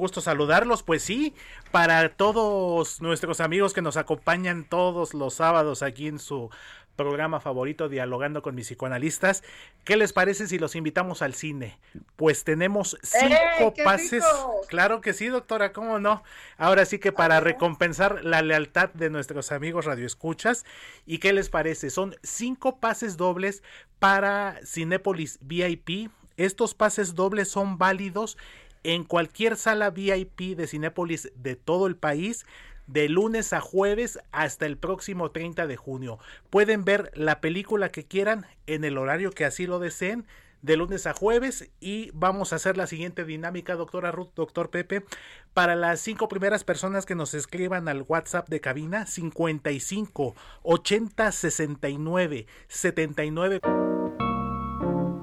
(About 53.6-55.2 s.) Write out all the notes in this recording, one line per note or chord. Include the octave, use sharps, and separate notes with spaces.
F#3 B3 D#4 A#4 D5
C2 A#3 C#6 E6
C#3 F3 D4